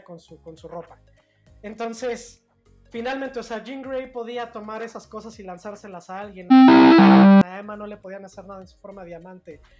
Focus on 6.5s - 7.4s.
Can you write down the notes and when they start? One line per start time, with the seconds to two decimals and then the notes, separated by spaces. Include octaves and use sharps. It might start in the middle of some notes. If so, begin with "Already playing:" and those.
Already playing: C4
6.68 E4
6.98 G3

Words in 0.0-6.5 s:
con su, con su ropa. Entonces, finalmente, o sea, Jean Grey podía tomar esas cosas y lanzárselas a alguien.